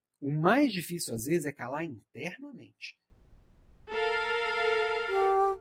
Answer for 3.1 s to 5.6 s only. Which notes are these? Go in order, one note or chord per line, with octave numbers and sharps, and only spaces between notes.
A4 A#4 F5
G4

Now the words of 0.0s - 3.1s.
O mais difícil, às vezes, é calar internamente.